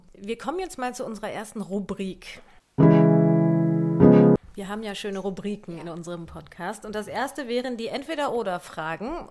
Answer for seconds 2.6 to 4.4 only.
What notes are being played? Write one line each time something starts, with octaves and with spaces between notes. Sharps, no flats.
C#3 E3 G#3 C#4 E4
C#3 F3 G#3 B3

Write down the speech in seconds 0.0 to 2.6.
Wir kommen jetzt mal zu unserer ersten Rubrik.